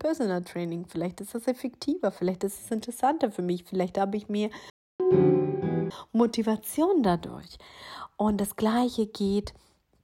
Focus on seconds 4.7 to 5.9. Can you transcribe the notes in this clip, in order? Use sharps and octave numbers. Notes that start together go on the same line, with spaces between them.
F#4
D3 F3 A3 C#4 E4 G4
E3 G#3 B3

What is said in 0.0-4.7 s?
Personal Training. Vielleicht ist das effektiver, vielleicht ist es interessanter für mich, vielleicht habe ich mehr